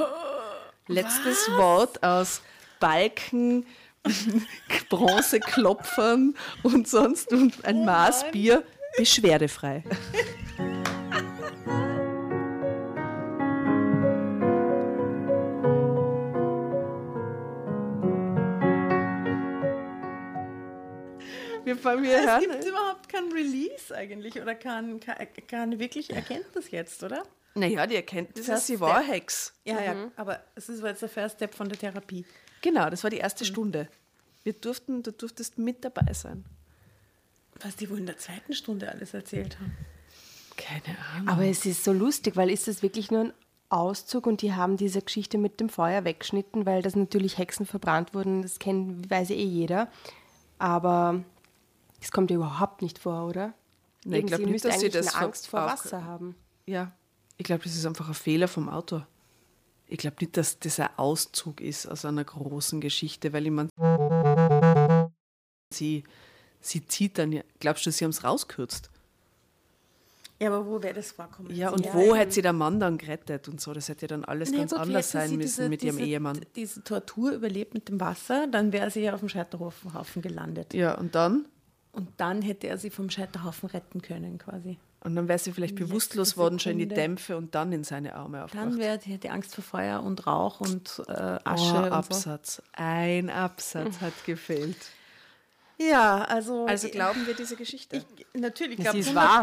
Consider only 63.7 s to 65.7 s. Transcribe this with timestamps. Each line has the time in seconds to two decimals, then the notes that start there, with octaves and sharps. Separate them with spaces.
63.80 E3
63.98 D3
64.10 E3
64.23 D3
64.36 E3
64.50 D3
64.62 E3
64.75 D3
64.88 E3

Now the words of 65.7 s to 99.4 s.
sie, sie zieht dann ja. Glaubst du, sie haben es rauskürzt? Ja, aber wo wäre das vorkommen? Ja, und ja, wo hätte sie der Mann dann gerettet und so? Das hätte ja dann alles Nee, ganz anders sein müssen diese- mit ihrem diese, Ehemann. Diese Tortur überlebt mit dem Wasser, dann wäre sie ja auf dem Scheiterhaufen Haufen gelandet. Ja, und dann? Und dann hätte er sie vom Scheiterhaufen retten können, quasi. Und dann wäre sie vielleicht bewusstlos worden, schon in die. Dämpfe und dann in seine Arme Dann aufgewacht. wäre die, die Angst vor Feuer und Rauch und äh, Oh, Asche. und so. Absatz. Ein Absatz hat gefehlt. Ja, also. Also glauben wir diese Geschichte? Ich, natürlich, glaube ist 100 wahr.